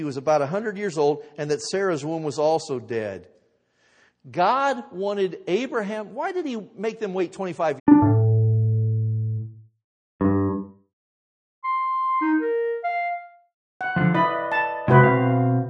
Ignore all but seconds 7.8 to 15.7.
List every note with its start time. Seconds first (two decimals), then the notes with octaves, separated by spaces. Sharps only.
7.88 D4
8.02 A2
10.21 G2
11.64 C6
12.21 D#4
12.39 A#4
12.84 F5
13.81 F#5
13.96 D3 F3
14.14 E4 B4 D5 D#5 B5
14.52 A5
14.88 C3 G#3 E4 F#4 B4
15.03 B2 C4 F5